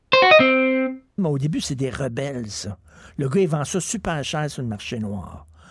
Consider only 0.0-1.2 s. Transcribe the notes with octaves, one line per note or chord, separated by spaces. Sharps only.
C5
F#4
D#5
C4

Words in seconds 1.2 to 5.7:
mais au début, c'est des rebelles, ça. Le gars, il vend ça super cher sur le marché noir.